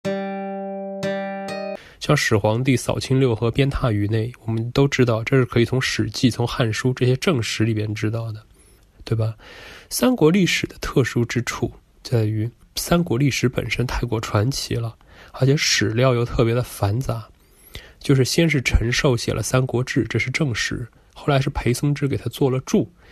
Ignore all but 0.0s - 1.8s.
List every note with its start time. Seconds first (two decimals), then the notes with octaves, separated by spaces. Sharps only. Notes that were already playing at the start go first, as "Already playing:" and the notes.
0.05 G3
1.03 G3
1.48 D#5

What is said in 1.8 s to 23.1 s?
像始皇帝扫清六合鞭挞宇内，我们都知道这是可以从《史记》、从《汉书》这些正史里边知道的，对吧？三国历史的特殊之处在于，三国历史本身太过传奇了，而且史料又特别的繁杂。就是先是陈寿写了《三国志》，这是正史；后来是裴松之给他做了注，